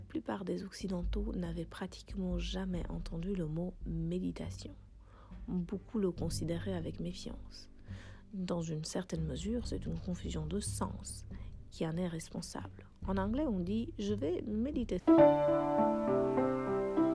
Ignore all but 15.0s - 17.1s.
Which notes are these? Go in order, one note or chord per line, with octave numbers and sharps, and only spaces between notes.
E4
D3 D4
E4
A3
C3
C4
G3
C3 E4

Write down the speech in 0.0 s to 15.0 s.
plupart des Occidentaux n'avaient pratiquement jamais entendu le mot méditation. Beaucoup le considéraient avec méfiance. Dans une certaine mesure, c'est une confusion de sens qui en est responsable. En anglais, on dit je vais méditer